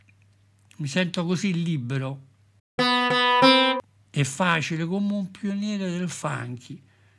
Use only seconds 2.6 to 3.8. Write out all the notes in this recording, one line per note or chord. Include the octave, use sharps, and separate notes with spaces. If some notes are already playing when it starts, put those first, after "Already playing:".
B3
B3
C4